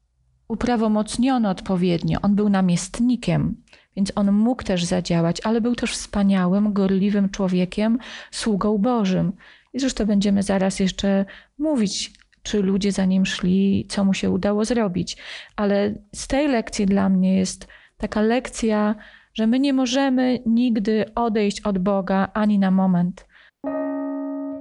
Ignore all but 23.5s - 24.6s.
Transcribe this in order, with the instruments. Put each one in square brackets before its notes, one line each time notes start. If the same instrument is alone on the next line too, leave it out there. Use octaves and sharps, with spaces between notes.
[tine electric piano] C#4 D#5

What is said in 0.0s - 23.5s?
uprawomocniony odpowiednio. On był namiestnikiem, więc on mógł też zadziałać, ale był też wspaniałym, gorliwym człowiekiem, sługą Bożym. I zresztą będziemy zaraz jeszcze mówić, czy ludzie za nim szli, co mu się udało zrobić. Ale z tej lekcji dla mnie jest taka lekcja, że my nie możemy nigdy odejść od Boga ani na moment,